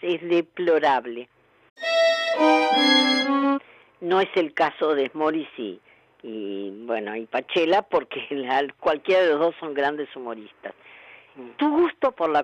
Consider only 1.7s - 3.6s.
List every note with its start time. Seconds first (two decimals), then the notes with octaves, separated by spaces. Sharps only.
1.81 E5 A#6
2.37 D#4 B4 G5
2.75 C4 D4 G#6 C7
3.24 C#4